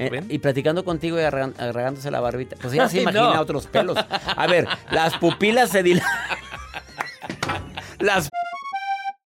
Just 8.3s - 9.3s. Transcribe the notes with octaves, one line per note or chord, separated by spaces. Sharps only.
F5
F5
C#6
C#6
G5